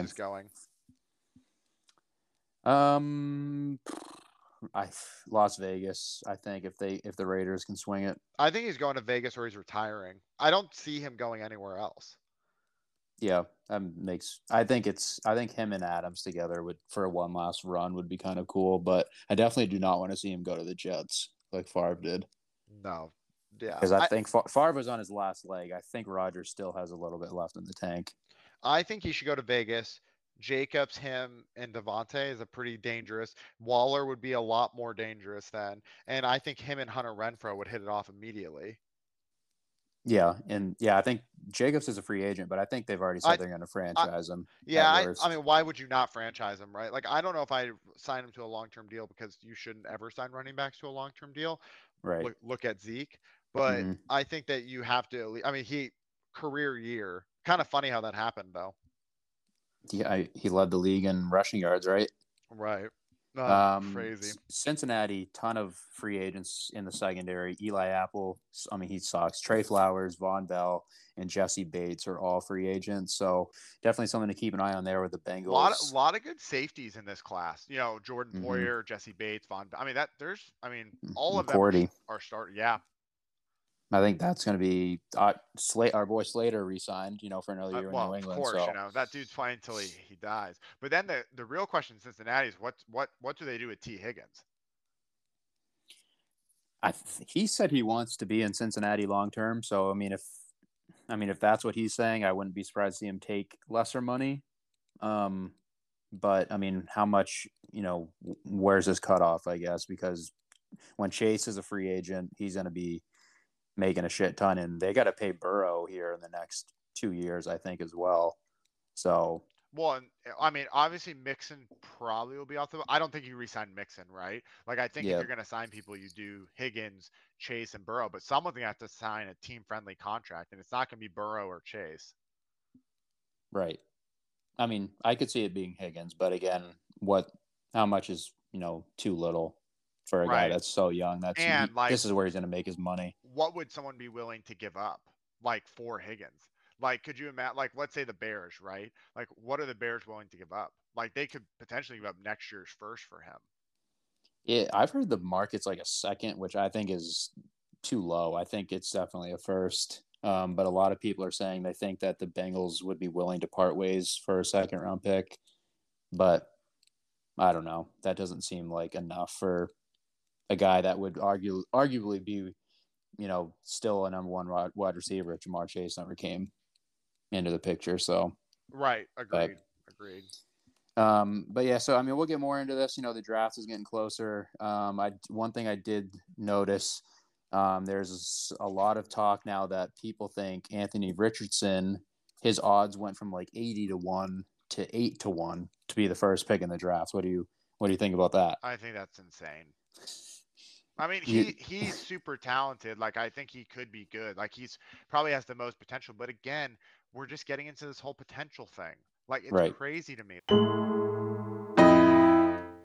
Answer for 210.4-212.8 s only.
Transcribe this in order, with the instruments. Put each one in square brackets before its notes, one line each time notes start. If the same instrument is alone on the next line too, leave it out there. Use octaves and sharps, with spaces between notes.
[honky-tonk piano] A2 G#3 F#7
[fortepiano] F2 D#5 [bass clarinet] E4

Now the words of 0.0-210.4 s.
is going? Um, I Las Vegas. I think if they if the Raiders can swing it, I think he's going to Vegas or he's retiring. I don't see him going anywhere else. Yeah, that makes. I think it's. I think him and Adams together would for one last run would be kind of cool. But I definitely do not want to see him go to the Jets like Favre did. No, yeah, because I, I, think Favre was on his last leg. I think Rodgers still has a little bit left in the tank. I think he should go to Vegas. Jacobs, him, and Davante is a pretty dangerous. Waller would be a lot more dangerous then, and I think him and Hunter Renfrow would hit it off immediately. Yeah, and yeah, I think Jacobs is a free agent, but I think they've already said I, they're going to franchise I, him. Yeah, I, I, mean, why would you not franchise him, right? Like, I don't know if I sign him to a long term deal because you shouldn't ever sign running backs to a long term deal. Right. Look, look, at Zeke, but mm-hmm. I think that you have to. I mean, he career year. Kind of funny how that happened, though he I, he led the league in rushing yards, right? Right. Oh, Um, crazy. Cincinnati, ton of free agents in the secondary. Eli Apple, I mean, he sucks. Trey Flowers, Vonn Bell, and Jessie Bates are all free agents. So definitely something to keep an eye on there with the Bengals. A lot, lot of good safeties in this class. You know, Jordan Mhm. Poyer, Jessie Bates, Vonn. I mean, that there's. I mean, all of them McCourty. are, are start. Yeah, I think that's going to be uh, Slate. Our boy Slater re-signed, you know, for another Uh, year in well, New of course, so you know that dude's playing until he, he dies. But then the the real question in Cincinnati is what what what do they do with Tee Higgins? I th- he said he wants to be in Cincinnati long term. So I mean, if I mean if that's what he's saying, I wouldn't be surprised to see him take lesser money. Um, but I mean, how much? You know, where's his cutoff? I guess because when Chase is a free agent, he's going to be making a shit ton, and they got to pay Burrow here in the next two years, I think, as well. So Well, I mean, obviously Mixon probably will be off the. I don't think you resign Mixon, right? Like I think Yeah. if you're going to sign people, you do Higgins, Chase, and Burrow. But someone's going to have to sign a team-friendly contract, and it's not going to be Burrow or Chase. Right. I mean, I could see it being Higgins, but again, what? How much is you know too little for a Right. guy that's so young? That's And, like- this is where he's going to make his money. What would someone be willing to give up, like for Higgins? Like, could you imagine? Like, let's say the Bears, right? Like, what are the Bears willing to give up? Like, they could potentially give up next year's first for him. Yeah, I've heard the market's like a second, which I think is too low. I think it's definitely a first. Um, but a lot of people are saying they think that the Bengals would be willing to part ways for a second round pick. But I don't know. That doesn't seem like enough for a guy that would argue arguably be, you know, still a number one wide receiver if Ja'Marr Chase never came into the picture. So Right. Agreed. Agreed. um, but yeah, so I mean, we'll get more into this. You know, the draft is getting closer. Um, I one thing I did notice, um, there's a lot of talk now that people think Anthony Richardson, his odds went from like eighty to one to eight to one to be the first pick in the draft. What do you what do you think about that? I think that's insane. I mean, he he's super talented. Like I think he could be good. Like he's probably has the most potential. But again, we're just getting into this whole potential thing. Like it's Right. crazy to me.